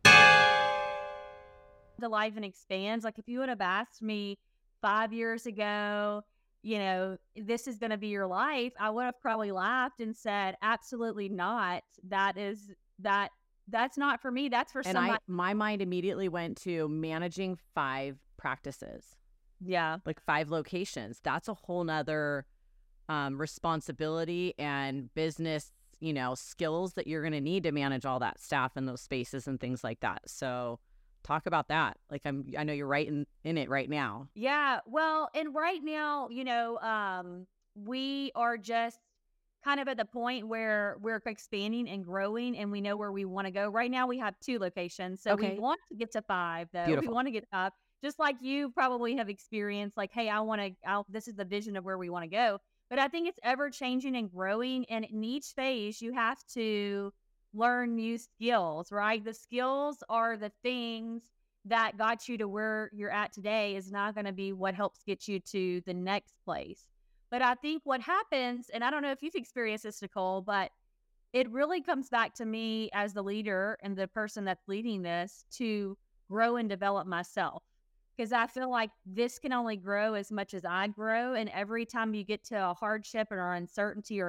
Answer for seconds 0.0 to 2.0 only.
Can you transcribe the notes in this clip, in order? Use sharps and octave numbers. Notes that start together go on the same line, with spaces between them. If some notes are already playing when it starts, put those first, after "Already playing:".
G#4 C5 D5 F#5 G#5 A5